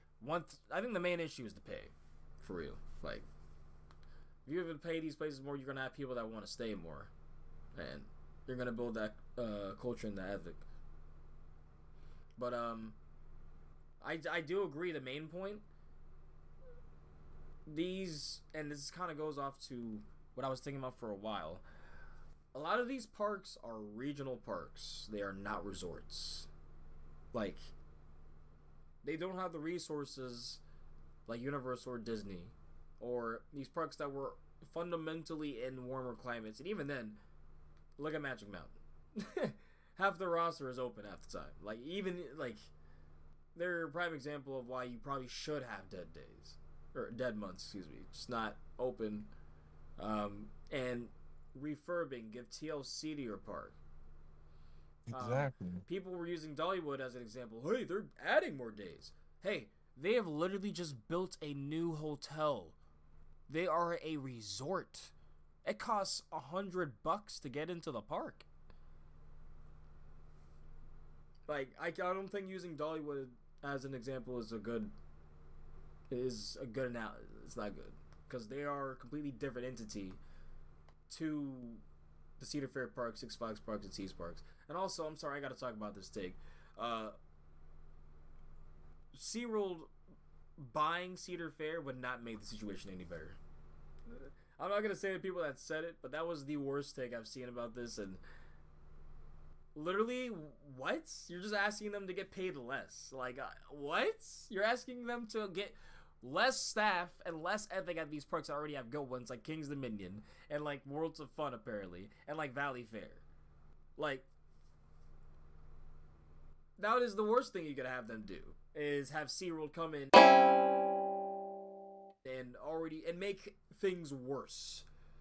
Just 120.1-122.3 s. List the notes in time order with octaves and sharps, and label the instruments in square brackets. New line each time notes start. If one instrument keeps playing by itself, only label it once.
[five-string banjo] G3 C4 C#4 E4